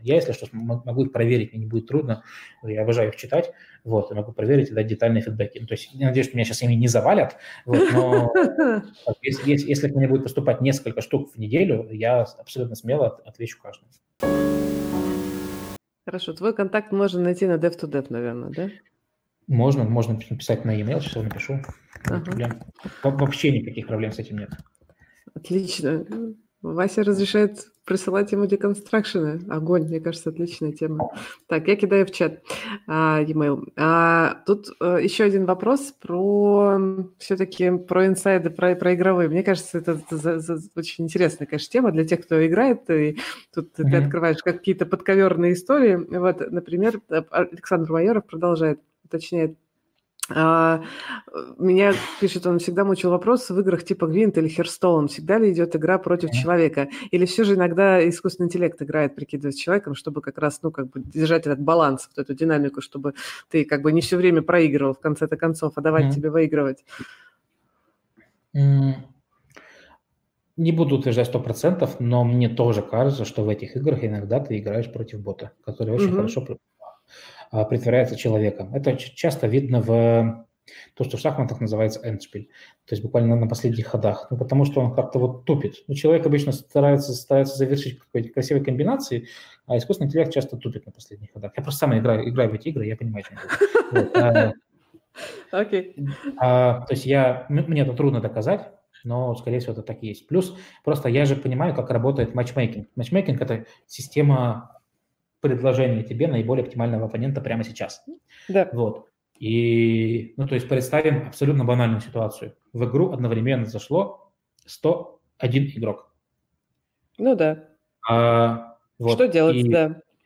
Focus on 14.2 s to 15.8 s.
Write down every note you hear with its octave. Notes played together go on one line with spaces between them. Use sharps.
D2 D3 G3 C#5
G2 F#3